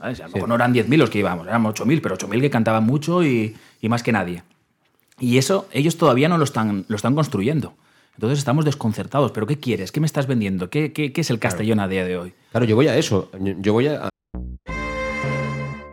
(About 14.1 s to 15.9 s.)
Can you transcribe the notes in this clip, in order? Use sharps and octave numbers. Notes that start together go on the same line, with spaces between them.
B1
A1 D2 C5
C#3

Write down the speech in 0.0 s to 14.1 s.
¿sabes? A lo mejor no eran 10.000 los que íbamos, eran 8.000, pero 8.000 que cantaban mucho y, y más que nadie. Y eso ellos todavía no lo están, lo están construyendo. Entonces estamos desconcertados. ¿Pero qué quieres? ¿Qué me estás vendiendo? ¿Qué, qué- qué es el Castellón a día de hoy? Claro, yo voy a eso. Yo voy a.